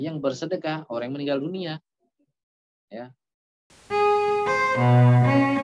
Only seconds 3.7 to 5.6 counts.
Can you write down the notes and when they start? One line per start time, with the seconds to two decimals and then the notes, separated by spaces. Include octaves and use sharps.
3.92 G#4
4.47 C5
4.78 B2
5.25 C#4